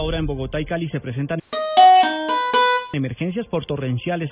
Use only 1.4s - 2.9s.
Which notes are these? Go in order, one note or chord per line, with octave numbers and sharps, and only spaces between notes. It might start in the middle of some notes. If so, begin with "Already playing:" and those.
D#5
F#4
D#4
B4
B4